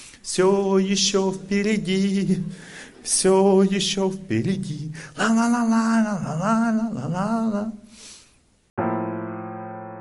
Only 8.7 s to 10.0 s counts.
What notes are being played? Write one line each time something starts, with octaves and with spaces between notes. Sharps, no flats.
A2 F3 A#3 E4